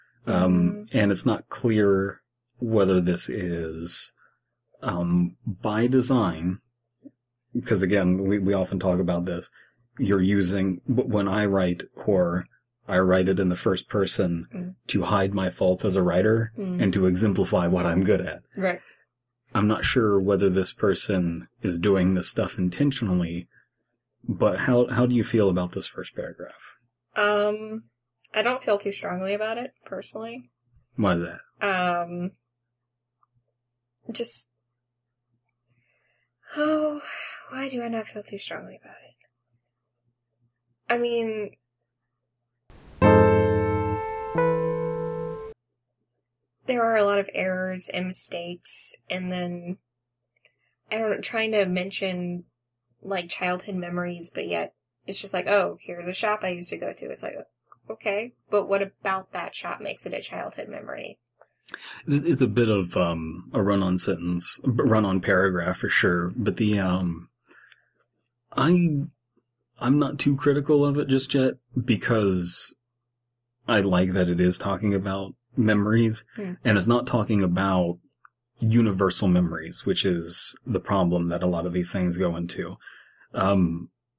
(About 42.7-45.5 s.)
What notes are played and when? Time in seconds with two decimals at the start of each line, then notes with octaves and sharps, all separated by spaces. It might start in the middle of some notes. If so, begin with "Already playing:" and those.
43.02 F2 G#2 D#4 A4 C5
44.35 E3 B4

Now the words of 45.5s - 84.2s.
there are a lot of errors and mistakes, and then, I don't know, trying to mention, like, childhood memories, but yet, it's just like, oh, here's a shop I used to go to. It's like, okay, but what about that shop makes it a childhood memory? It's a bit of um, a run-on sentence, run-on paragraph for sure. But the um, I I'm not too critical of it just yet because I like that it is talking about memories Hmm. and it's not talking about universal memories, which is the problem that a lot of these things go into. Um,